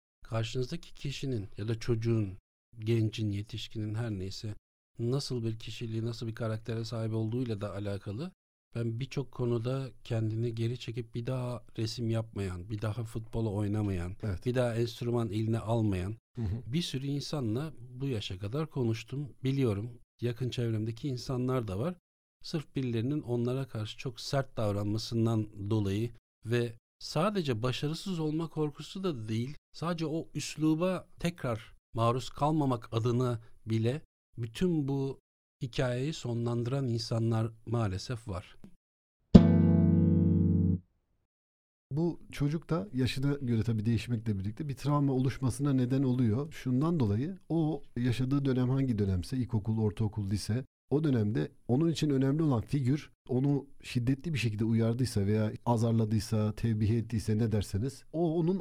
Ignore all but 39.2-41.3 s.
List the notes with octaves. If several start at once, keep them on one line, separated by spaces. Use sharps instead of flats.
F#2 E3 A3 B3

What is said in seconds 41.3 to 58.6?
Bu çocuk da yaşına göre tabii değişmekle birlikte bir travma oluşmasına neden oluyor. Şundan dolayı o yaşadığı dönem hangi dönemse ilkokul, ortaokul, lise o dönemde onun için önemli olan figür onu şiddetli bir şekilde uyardıysa veya azarladıysa, tevbih ettiyse ne derseniz o onun